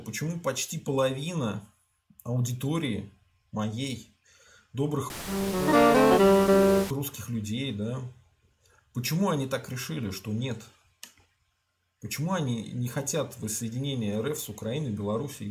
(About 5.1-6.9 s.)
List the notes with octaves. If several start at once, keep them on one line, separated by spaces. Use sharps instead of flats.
F#2 G3
F#3
D3
D#4
A#3 D4
D3
A3 C4
F#3
F#2 G3
F#2 G3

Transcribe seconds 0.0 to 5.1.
почему почти половина аудитории моей, добрых